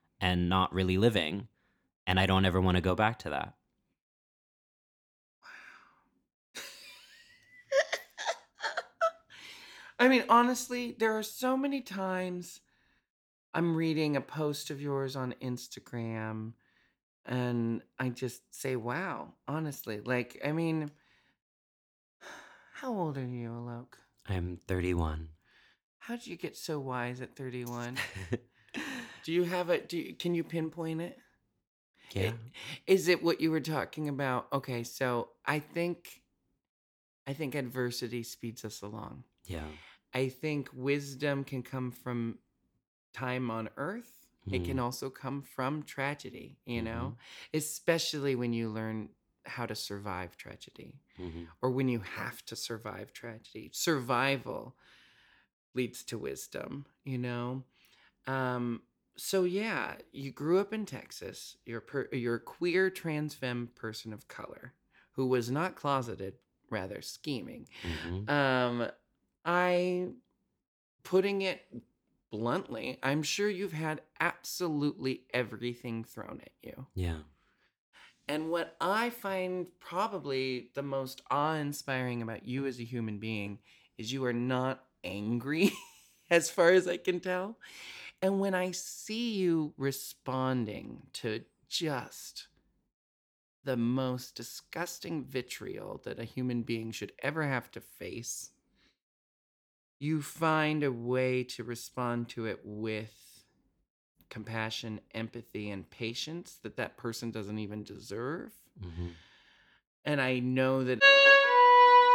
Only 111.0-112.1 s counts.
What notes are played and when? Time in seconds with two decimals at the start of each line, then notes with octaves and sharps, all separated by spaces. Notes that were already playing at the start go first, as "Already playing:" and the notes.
Already playing: C#5
111.45 B4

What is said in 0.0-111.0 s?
and not really living. And I don't ever want to go back to that. Wow. I mean, honestly, there are so many times I'm reading a post of yours on Instagram and I just say, wow, honestly. Like, I mean, how old are you, Alok? I'm 31. How did you get so wise at 31? do you have it? Do you, can you pinpoint it? yeah. Is it what you were talking about? Okay, so I think I think adversity speeds us along. Yeah. I think wisdom can come from time on earth. It can Mhm. also come from tragedy, you Mm-hmm. know, especially when you learn how to survive tragedy Mhm. or when you have to survive tragedy. Survival leads to wisdom, you know? Um, so yeah, you grew up in Texas. You're per, you're a queer trans femme person of color who was not closeted, rather scheming. Mhm. Um, I, putting it bluntly, I'm sure you've had absolutely everything thrown at you. Yeah. And what I find probably the most awe inspiring about you as a human being is you are not angry, as far as I can tell. And when I see you responding to just the most disgusting vitriol that a human being should ever have to face, you find a way to respond to it with compassion, empathy, and patience that that person doesn't even deserve. Mhm. And I know that